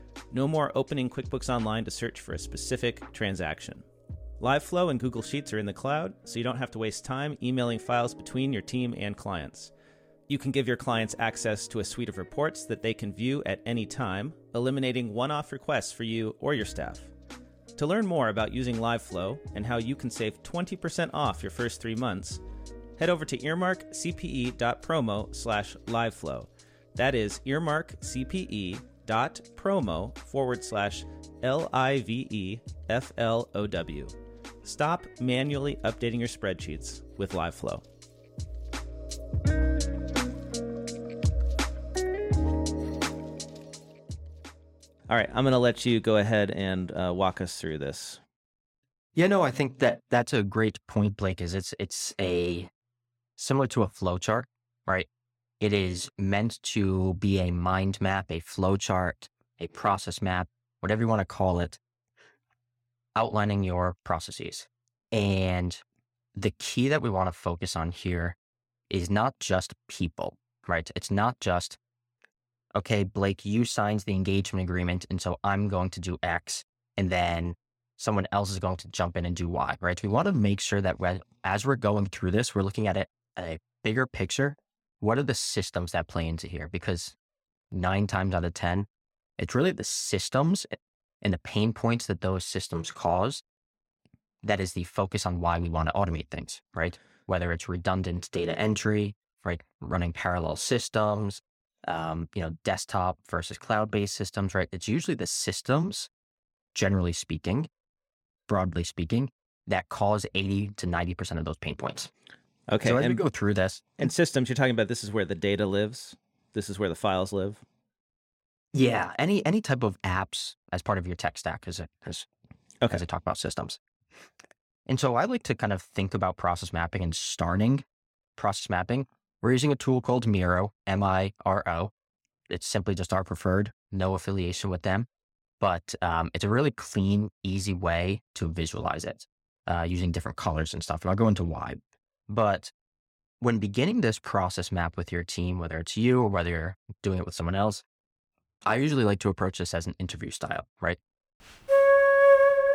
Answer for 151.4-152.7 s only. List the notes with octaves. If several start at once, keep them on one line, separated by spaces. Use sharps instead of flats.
C#5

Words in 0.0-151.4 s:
No more opening QuickBooks Online to search for a specific transaction. LiveFlow and Google Sheets are in the cloud, so you don't have to waste time emailing files between your team and clients. You can give your clients access to a suite of reports that they can view at any time, eliminating one off requests for you or your staff. To learn more about using LiveFlow and how you can save 20% off your first three months, head over to earmarkcpe.promo slash liveflow. That is earmarkcpe.promo forward slash L I V E F L O W. Stop manually updating your spreadsheets with LiveFlow. All right, I'm going to let you go ahead and uh, walk us through this. Yeah, no, I think that that's a great point, Blake. Is it's it's a similar to a flow chart, right? It is meant to be a mind map, a flow chart, a process map, whatever you want to call it, outlining your processes. And the key that we want to focus on here is not just people, right? It's not just, okay, Blake, you signed the engagement agreement, and so I'm going to do X, and then someone else is going to jump in and do Y, right? We want to make sure that when, as we're going through this, we're looking at it at a bigger picture. What are the systems that play into here? Because nine times out of 10, it's really the systems and the pain points that those systems cause that is the focus on why we want to automate things, right? Whether it's redundant data entry, right? Running parallel systems, um, you know, desktop versus cloud-based systems, right? It's usually the systems, generally speaking, broadly speaking, that cause 80 to 90% of those pain points. Okay. So as and, we go through this, and systems, you're talking about this is where the data lives. This is where the files live. yeah, any any type of apps as part of your tech stack as as Okay. as I talk about systems. And so I like to kind of think about process mapping and starting process mapping. We're using a tool called Miro, M I R O. It's simply just our preferred, no affiliation with them, but um, it's a really clean, easy way to visualize it uh, using different colors and stuff. And I'll go into why. But when beginning this process map with your team, whether it's you or whether you're doing it with someone else, I usually like to approach this as an interview style, right?